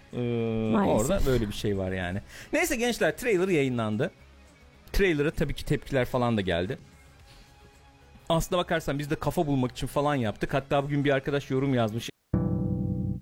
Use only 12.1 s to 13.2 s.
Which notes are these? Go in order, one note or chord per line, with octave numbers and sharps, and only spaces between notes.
F#1 B1 G2 E3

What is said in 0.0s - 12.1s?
Ee, Maalesef. orada böyle bir şey var yani. Neyse gençler trailer yayınlandı. Trailer'a tabii ki tepkiler falan da geldi. Aslına bakarsan biz de kafa bulmak için falan yaptık. Hatta bugün bir arkadaş yorum yazmış.